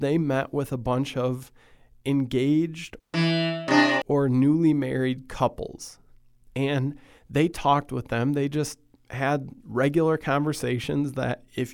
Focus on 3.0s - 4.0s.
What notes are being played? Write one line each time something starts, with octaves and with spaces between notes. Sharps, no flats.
E3
C3 D4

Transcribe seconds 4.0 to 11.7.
or newly married couples and they talked with them. They just had regular conversations that if